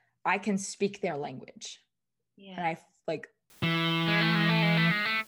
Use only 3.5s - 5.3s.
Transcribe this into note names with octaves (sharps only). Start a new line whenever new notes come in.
E3
G#3
A3
G#3
A3
G#3
A3
G#3
A3